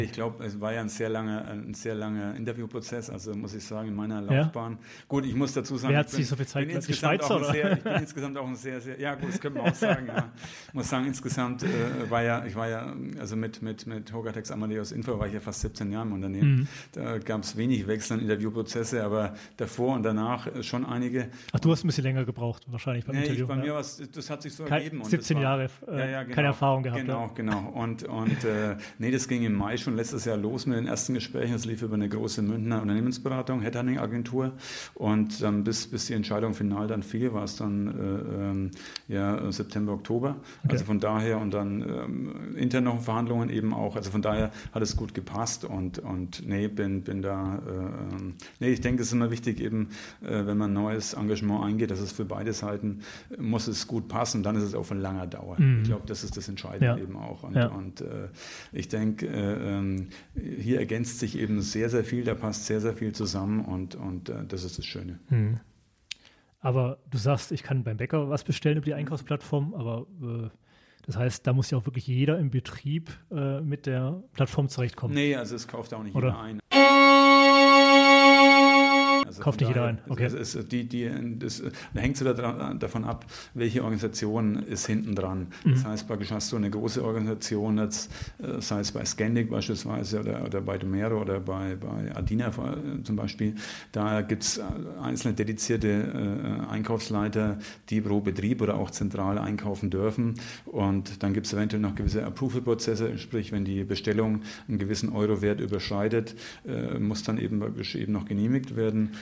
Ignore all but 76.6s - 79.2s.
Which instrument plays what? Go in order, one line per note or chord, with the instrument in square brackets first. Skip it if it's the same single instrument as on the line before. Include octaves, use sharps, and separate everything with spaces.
[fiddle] C#4 C#6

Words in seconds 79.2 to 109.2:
Also kauft nicht jeder ein, okay. Also es, die, die, das, da hängt es wieder davon ab, welche Organisation ist hinten dran. Mhm. Das heißt, praktisch hast du eine große Organisation, äh, sei es bei Scandic beispielsweise oder, oder bei Domero oder bei, bei Adina äh, zum Beispiel, da gibt es äh, einzelne dedizierte äh, Einkaufsleiter, die pro Betrieb oder auch zentral einkaufen dürfen. Und dann gibt es eventuell noch gewisse Approval-Prozesse, sprich, wenn die Bestellung einen gewissen Euro-Wert überschreitet, äh, muss dann eben, eben noch genehmigt werden.